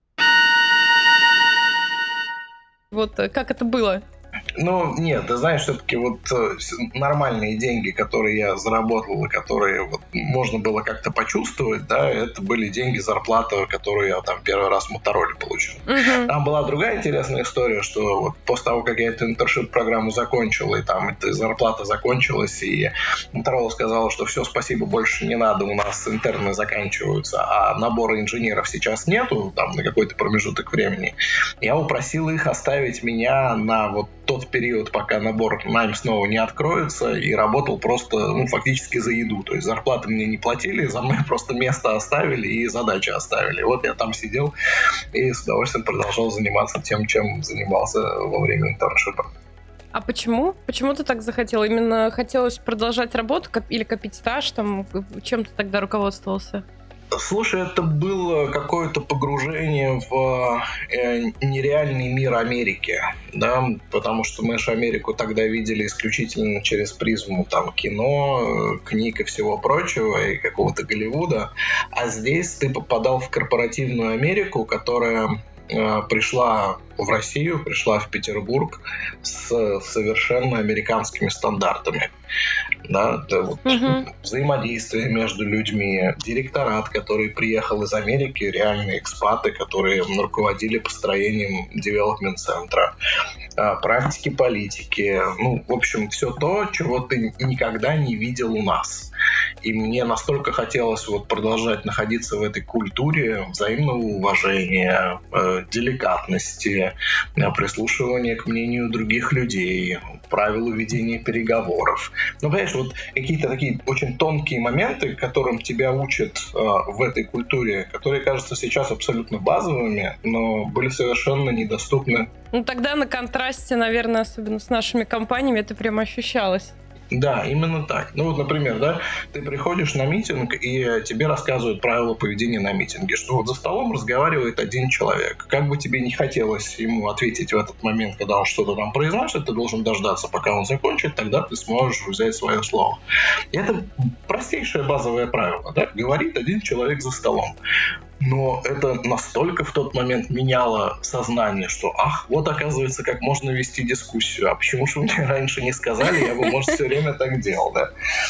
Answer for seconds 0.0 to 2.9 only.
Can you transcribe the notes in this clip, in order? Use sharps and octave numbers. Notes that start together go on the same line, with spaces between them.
A#5 F#6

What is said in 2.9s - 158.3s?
Вот как это было? Ну, нет, ты знаешь, все-таки вот э, нормальные деньги, которые я заработал, и которые вот можно было как-то почувствовать, да, это были деньги, зарплата, которую я там первый раз в Мотороле получил. Uh-huh. Там была другая интересная история, что вот после того, как я эту интершип-программу закончил, и там эта зарплата закончилась, и Моторола сказала, что все, спасибо, больше не надо, у нас интерны заканчиваются, а набора инженеров сейчас нету, там, на какой-то промежуток времени, я упросил их оставить меня на вот тот период, пока набор найм снова не откроется, и работал просто, ну, фактически за еду. То есть зарплаты мне не платили, за мной просто место оставили и задачи оставили. Вот я там сидел и с удовольствием продолжал заниматься тем, чем занимался во время интерншипа. А почему? Почему ты так захотел? Именно хотелось продолжать работу или копить стаж? Там, чем ты тогда руководствовался? Слушай, это было какое-то погружение в э, нереальный мир Америки, да, потому что мы же Америку тогда видели исключительно через призму там кино, книг и всего прочего, и какого-то Голливуда, а здесь ты попадал в корпоративную Америку, которая э, пришла в Россию, пришла в Петербург с совершенно американскими стандартами. Да, это вот угу. взаимодействие между людьми, директорат, который приехал из Америки, реальные экспаты, которые руководили построением девелопмент-центра, а, практики политики, ну, в общем, все то, чего ты никогда не видел у нас. И мне настолько хотелось вот продолжать находиться в этой культуре взаимного уважения, э, деликатности, э, прислушивания к мнению других людей, правилу ведения переговоров. Ну, понимаешь, вот какие-то такие очень тонкие моменты, которым тебя учат э, в этой культуре, которые кажутся сейчас абсолютно базовыми, но были совершенно недоступны. Ну, тогда на контрасте, наверное, особенно с нашими компаниями, это прям ощущалось. Да, именно так. Ну вот, например, да, ты приходишь на митинг, и тебе рассказывают правила поведения на митинге, что вот за столом разговаривает один человек. Как бы тебе не хотелось ему ответить в этот момент, когда он что-то там произносит, ты должен дождаться, пока он закончит, тогда ты сможешь взять свое слово. И это простейшее базовое правило, да, говорит один человек за столом. Но это настолько в тот момент меняло сознание, что ах, вот оказывается, как можно вести дискуссию. А почему же мне раньше не сказали, я бы, может, все время так делал, да?